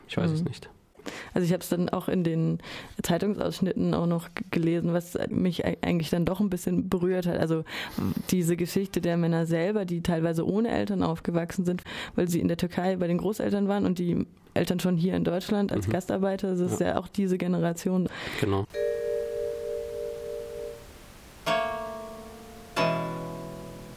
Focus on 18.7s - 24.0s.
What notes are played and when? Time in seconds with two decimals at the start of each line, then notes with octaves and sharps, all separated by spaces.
18.74 G#4 A#4 D5
21.46 A3 A#3 C#5
22.76 B2 E3 G#3 C#4 A5